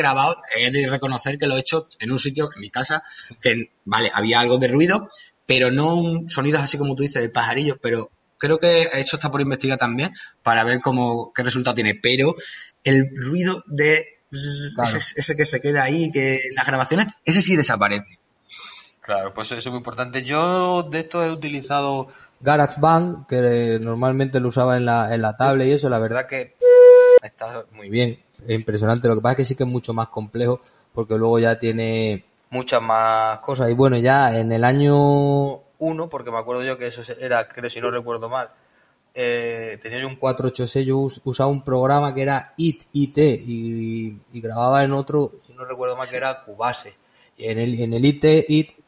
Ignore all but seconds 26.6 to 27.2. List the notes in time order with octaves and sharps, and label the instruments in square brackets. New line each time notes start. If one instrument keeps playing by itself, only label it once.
[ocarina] B4